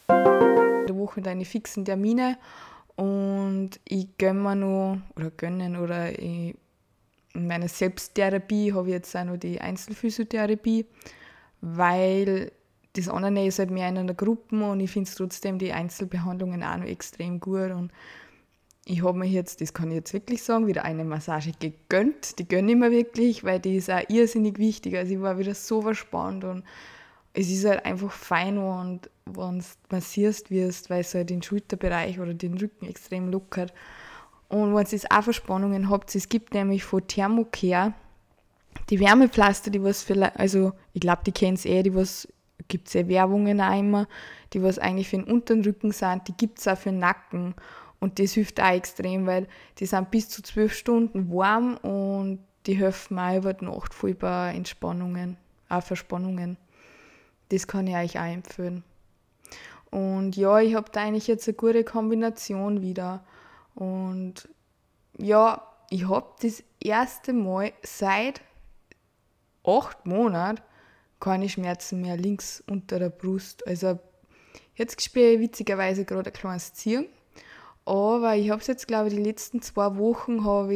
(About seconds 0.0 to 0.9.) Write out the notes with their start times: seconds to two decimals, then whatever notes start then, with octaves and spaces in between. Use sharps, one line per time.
0.09 G3 C4 F4 C5 F5
0.25 G4 C5
0.41 C4 F4 A#4
0.57 A#4